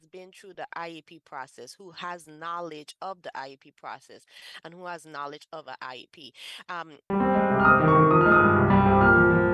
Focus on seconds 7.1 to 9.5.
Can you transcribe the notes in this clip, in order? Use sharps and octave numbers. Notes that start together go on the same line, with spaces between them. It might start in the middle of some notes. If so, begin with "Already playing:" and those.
Already playing: G3
C4
G#3
C3
F6
C4 D#6
D#3
C#6
D#3
F3 D#6
G#3 F6
D#6
G2
C2
G3
C3
A#2 F6
F3
F3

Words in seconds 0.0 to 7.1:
been through the IEP process, who has knowledge of the IEP process, and who has knowledge of an IEP. Um,